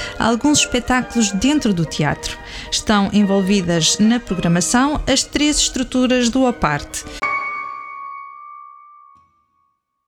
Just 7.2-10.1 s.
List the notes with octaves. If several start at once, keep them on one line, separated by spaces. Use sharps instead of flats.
C#6 D6 C#7